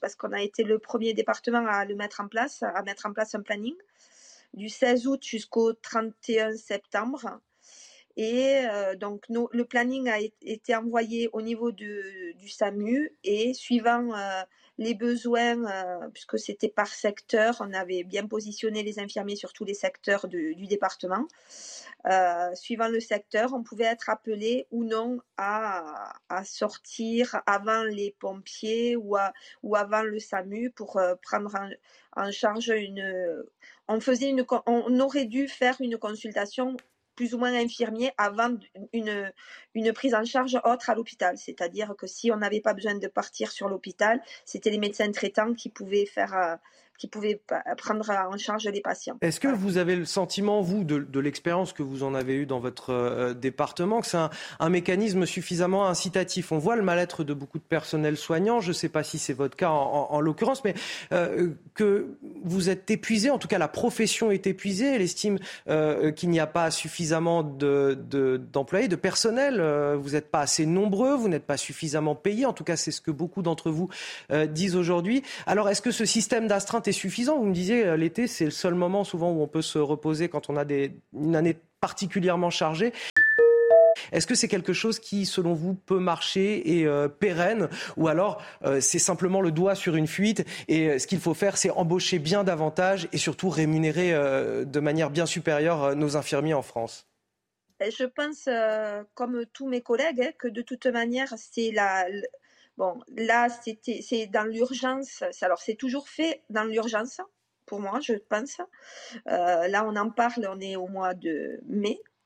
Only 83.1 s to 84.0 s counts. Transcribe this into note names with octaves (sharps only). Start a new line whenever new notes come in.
A6
A#4
E5